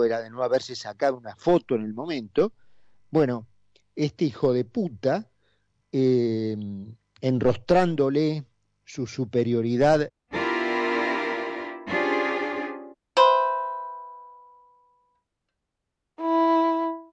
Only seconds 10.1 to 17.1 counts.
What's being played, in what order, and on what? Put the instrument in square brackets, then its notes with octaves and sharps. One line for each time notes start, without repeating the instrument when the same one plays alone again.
[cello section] B3 D4 E4 F4 G4 A#4
C#4 D4 F4 G4 G#4 C5
[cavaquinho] B4 E5 G5 [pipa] C5
[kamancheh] E4